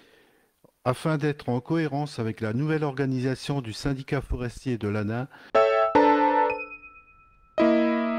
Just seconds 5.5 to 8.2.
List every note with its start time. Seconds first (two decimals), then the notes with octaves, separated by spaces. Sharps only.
5.55 A4 C#5 E5 G5 E6
5.95 D4 A4 B4 C5 A5 A#5
6.50 D#7
7.58 A#3 E4 D#5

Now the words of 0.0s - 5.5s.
Afin d'être en cohérence avec la nouvelle organisation du syndicat forestier de l'ANA,